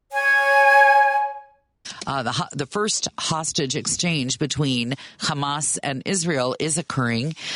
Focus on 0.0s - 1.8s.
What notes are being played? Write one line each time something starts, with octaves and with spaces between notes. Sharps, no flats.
C#5 G#5